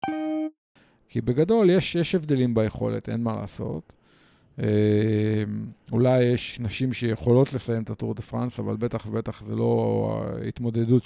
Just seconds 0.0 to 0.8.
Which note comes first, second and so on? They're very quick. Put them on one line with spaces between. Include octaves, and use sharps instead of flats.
G5 D#4 D#5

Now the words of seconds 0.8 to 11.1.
כי בגדול יש, יש הבדלים ביכולת, אין מה לעשות. אה, אולי יש נשים שיכולות לסיים את הטור דה פרנס, אבל בטח ובטח זה לא התמודדות